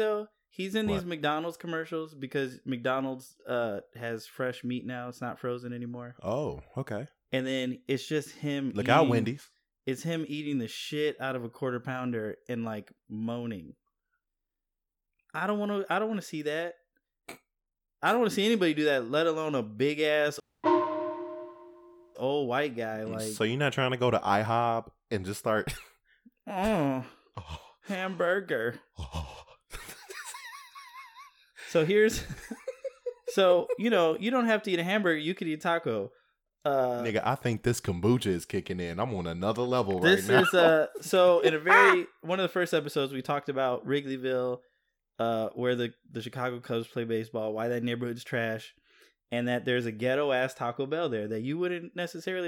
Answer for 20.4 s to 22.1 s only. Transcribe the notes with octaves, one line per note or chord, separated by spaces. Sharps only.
D#4 F4 D#5 A#5 C6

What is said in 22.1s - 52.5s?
old white guy. Like, so you're not trying to go to IHOP and just start. oh, oh, hamburger. oh. So here's so you know you don't have to eat a hamburger. You could eat taco. Uh, Nigga, I think this kombucha is kicking in. I'm on another level this right now. is uh so in a very one of the first episodes we talked about Wrigleyville, uh, where the the Chicago Cubs play baseball, why that neighborhood's trash, and that there's a ghetto ass Taco Bell there that you wouldn't necessarily